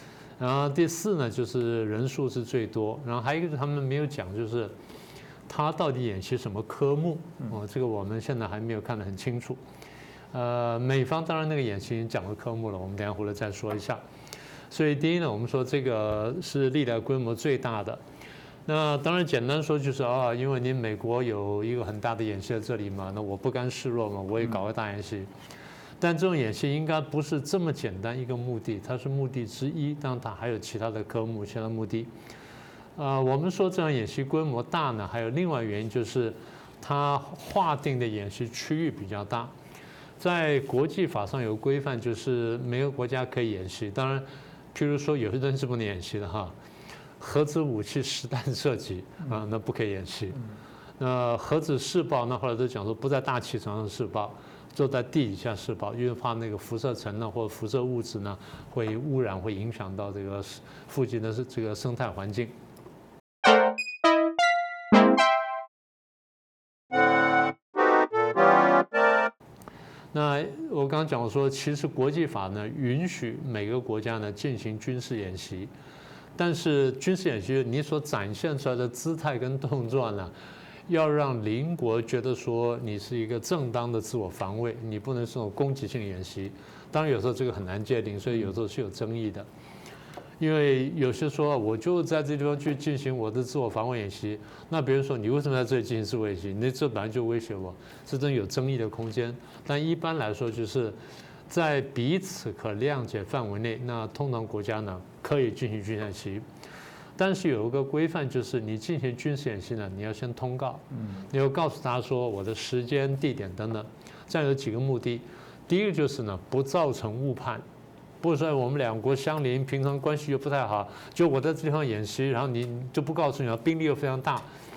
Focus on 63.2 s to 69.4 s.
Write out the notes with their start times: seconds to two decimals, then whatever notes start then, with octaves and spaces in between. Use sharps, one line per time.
63.44 A3 A#4 C5 D5 F#5 G5
63.78 D#7
64.04 E4 D#5
64.39 F5 B6
64.92 G#3 A#3 C4 E4
65.17 E5 G5 C6
66.92 A2 D3 C4 F#5
67.76 A3 B3 C4 D#4 F#4 G4
68.13 A#2 A4
68.36 E3 G3 B3 C#4 F4 G4
68.94 A3 C4 A#4 D5 A5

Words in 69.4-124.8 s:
那我刚刚讲说，其实国际法呢允许每个国家呢进行军事演习，但是军事演习你所展现出来的姿态跟动作呢？要让邻国觉得说你是一个正当的自我防卫，你不能是种攻击性演习。当然有时候这个很难界定，所以有时候是有争议的。因为有些说我就在这地方去进行我的自我防卫演习，那别人说你为什么在这里进行自我演习？你这本来就威胁我，这真有争议的空间。但一般来说就是在彼此可谅解范围内，那通常国家呢可以进行军演习。但是有一个规范，就是你进行军事演习呢，你要先通告，你要告诉他说我的时间、地点等等。这样有几个目的，第一个就是呢，不造成误判，不是说我们两国相邻，平常关系又不太好，就我在这地方演习，然后你就不告诉你了，兵力又非常大，